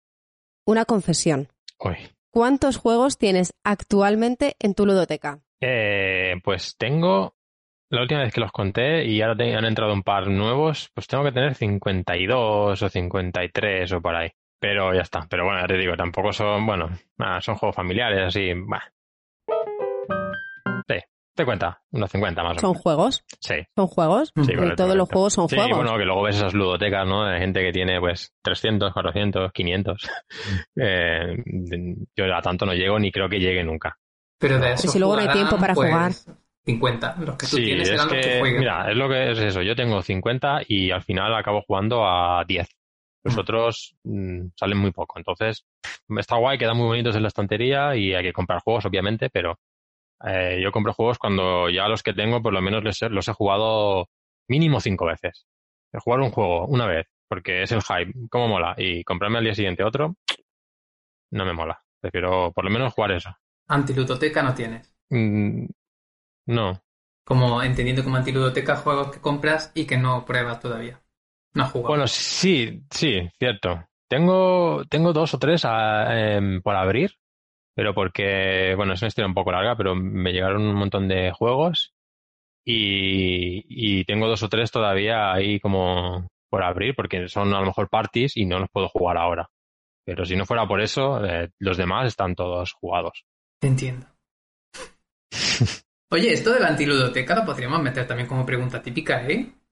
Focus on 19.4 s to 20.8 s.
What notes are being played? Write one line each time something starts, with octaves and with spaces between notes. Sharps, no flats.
A4 A#4 D#5 E5
G#4
G4 B4 C5
D#2 G#2 F#3 D5 D#6 G6
G6
B2 F#3 G3 C6 F6 G6